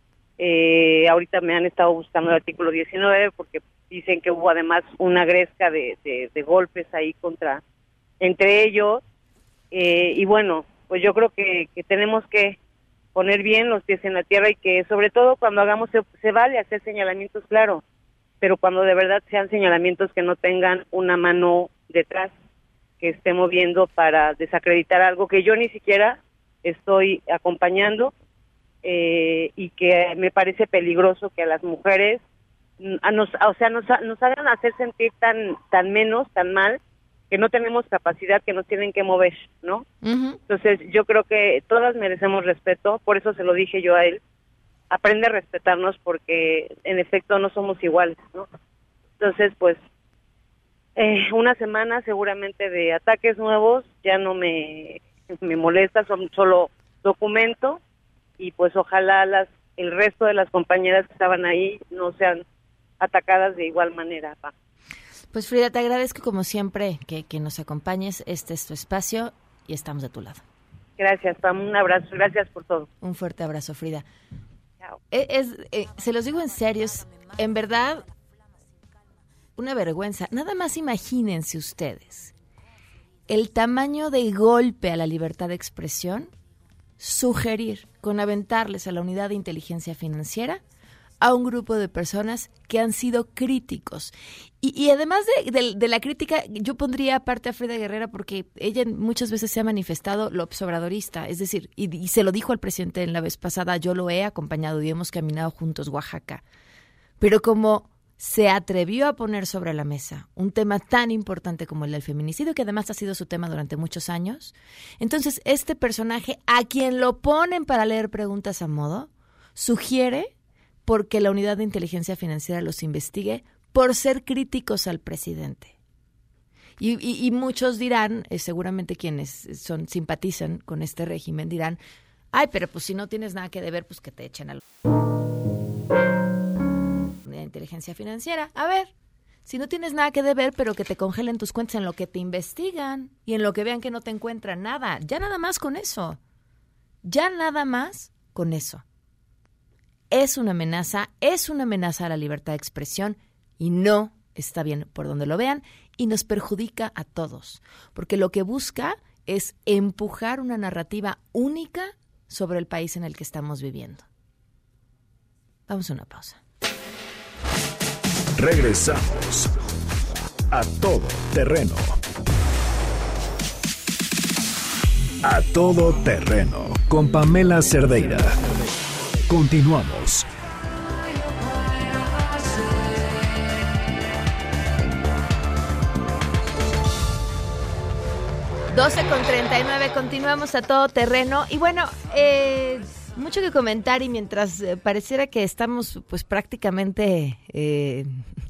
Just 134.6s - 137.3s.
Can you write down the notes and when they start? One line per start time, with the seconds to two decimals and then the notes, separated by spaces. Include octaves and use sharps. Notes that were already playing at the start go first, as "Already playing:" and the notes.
134.85 A#2 D#3 A3 D4 D#4 B4
135.45 G#2
135.90 F#3 D#4 A#4 C5 C#5
136.56 D2 C#4